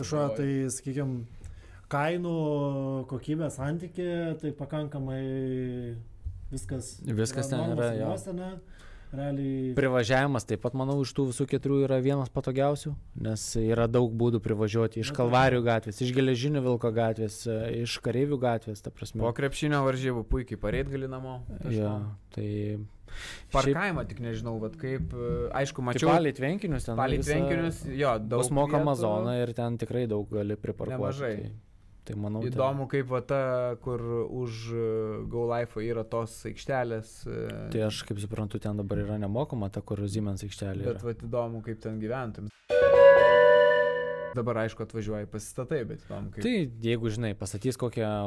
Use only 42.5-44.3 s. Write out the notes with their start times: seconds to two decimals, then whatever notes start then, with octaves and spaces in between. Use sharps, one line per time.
42.70 B4 D5
42.82 C#5
42.93 B4 C#5
43.16 B4 D5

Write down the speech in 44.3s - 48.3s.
Dabar aišku atvažiuoji pasistatai, bet įdomu, kaip. Tai jeigu, žinai, pastatys kokią